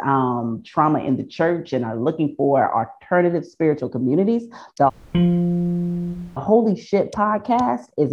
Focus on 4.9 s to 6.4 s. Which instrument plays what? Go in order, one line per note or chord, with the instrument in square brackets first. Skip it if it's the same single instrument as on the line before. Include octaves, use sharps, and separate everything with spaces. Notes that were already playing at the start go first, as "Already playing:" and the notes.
[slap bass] F3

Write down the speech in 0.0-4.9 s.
um, trauma in the church and are looking for alternative spiritual communities, the